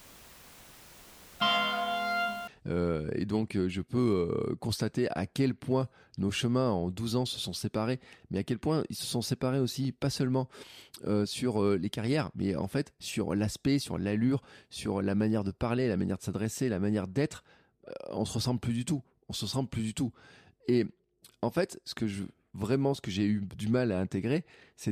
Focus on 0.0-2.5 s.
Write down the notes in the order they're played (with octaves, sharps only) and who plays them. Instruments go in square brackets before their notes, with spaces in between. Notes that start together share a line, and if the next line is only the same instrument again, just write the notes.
[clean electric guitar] G#3 B3 C6 [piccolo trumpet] F5
[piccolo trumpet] F5